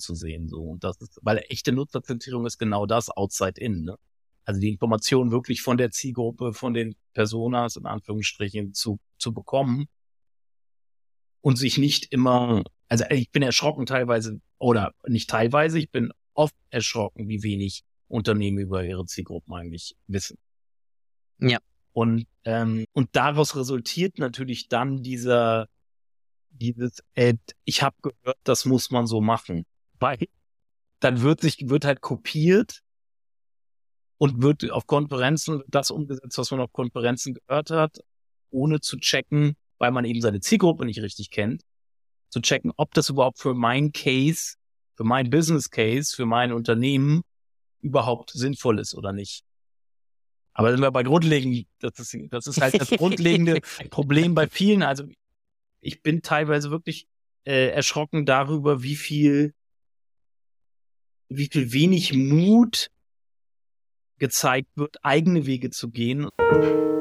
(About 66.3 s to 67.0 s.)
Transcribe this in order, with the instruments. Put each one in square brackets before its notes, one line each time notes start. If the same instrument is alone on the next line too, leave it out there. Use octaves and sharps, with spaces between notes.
[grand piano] A#4
D#3 A4